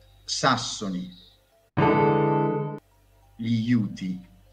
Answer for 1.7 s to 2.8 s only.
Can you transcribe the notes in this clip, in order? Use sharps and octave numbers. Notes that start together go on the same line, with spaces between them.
D3 E3 G#3 A4